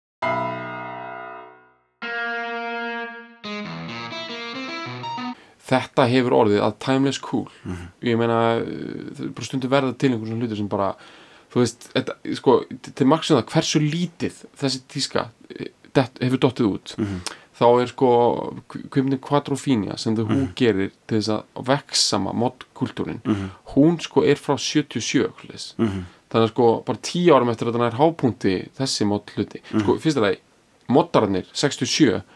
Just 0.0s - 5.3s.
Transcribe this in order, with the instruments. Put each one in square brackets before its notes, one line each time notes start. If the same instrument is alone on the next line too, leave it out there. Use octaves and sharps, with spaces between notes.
[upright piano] B1 E5 B5 C7
[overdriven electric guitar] A#3
[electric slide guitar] G#3
E2
A#2
E4
A#3
C4
E4
B2
A#5
B3